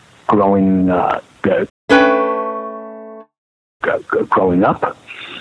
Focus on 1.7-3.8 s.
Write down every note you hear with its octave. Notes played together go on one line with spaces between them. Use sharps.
A3 C#4 B4 G5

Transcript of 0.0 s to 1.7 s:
growing uh,